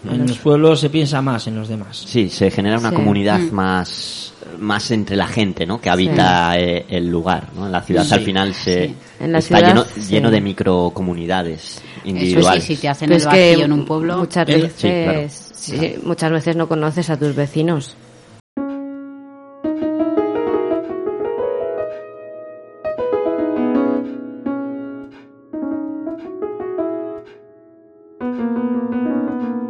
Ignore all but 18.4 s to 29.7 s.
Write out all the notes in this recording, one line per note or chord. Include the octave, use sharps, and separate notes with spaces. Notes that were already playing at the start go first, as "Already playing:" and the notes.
C#4
D#4
D#4
E4
G#4
A#4
F#4
G#4
E4
F#4
G#4
G#4
A#4
B4
C#5
E5
D#5
D#5
B4
G#4
E4
D#4
B3
C#4
C#4
D#4
C#4
D#4
E4
F#4
G#4
F#4
E4
B3
A#3
B3
A#3
B3
D#4
C#4
B3
A#3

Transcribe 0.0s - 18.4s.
En lo los pueblos se piensa más en los demás. Sí, se genera una Sí. comunidad Mm. más más entre la gente, ¿no? Que habita eh, el lugar, ¿no? En la ciudad Sí. al final se Sí. En la está ciudad, lleno, sí. lleno de microcomunidades Eso sí, individuales. si te hacen Pero el es que vacío en un pueblo. muchas El- veces, Sí, claro. sí, muchas veces no conoces a tus vecinos.